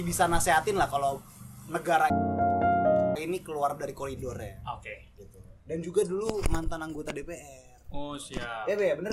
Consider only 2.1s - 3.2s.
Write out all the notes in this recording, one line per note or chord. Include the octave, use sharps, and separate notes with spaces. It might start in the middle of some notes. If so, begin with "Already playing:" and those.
Already playing: F#2 D#3 A3 C#4 F5
F5
F5
D#5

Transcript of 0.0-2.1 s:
bisa nasehatin lah kalau negara